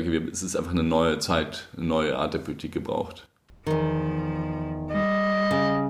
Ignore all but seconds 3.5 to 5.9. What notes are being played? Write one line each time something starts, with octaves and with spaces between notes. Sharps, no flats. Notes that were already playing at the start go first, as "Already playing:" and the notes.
E2 D#3 F3
G3 D#5
C#3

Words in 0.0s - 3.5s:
okay, es ist einfach eine neue Zeit, eine neue Art der Politik gebraucht.